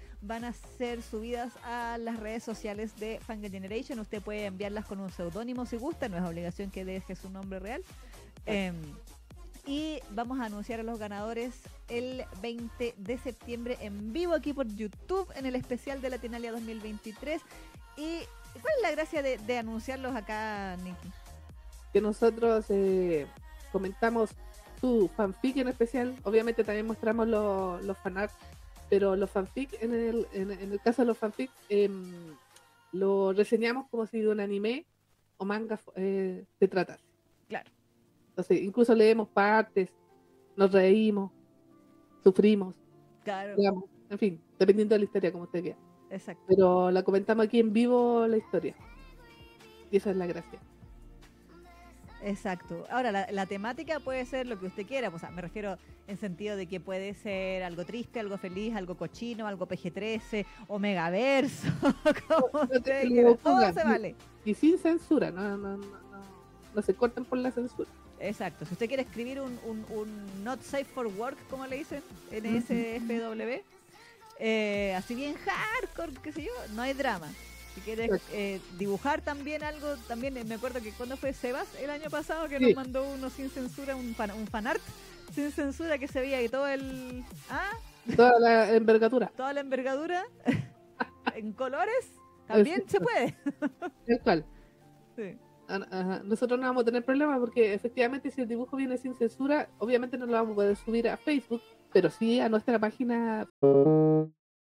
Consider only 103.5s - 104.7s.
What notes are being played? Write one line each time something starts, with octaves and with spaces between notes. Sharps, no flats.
C#3
C#3
D#3